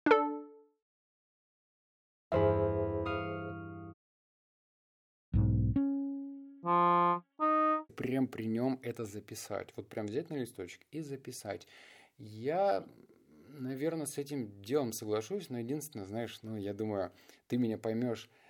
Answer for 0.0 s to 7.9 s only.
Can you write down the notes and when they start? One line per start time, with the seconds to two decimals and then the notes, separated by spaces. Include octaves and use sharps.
0.06 D4 A4
2.32 E2 G2 E4 G#4 C5 E5
3.05 F5 C#6 D#6
5.33 B1 G#2
5.76 C#4
6.65 F3
7.41 D#4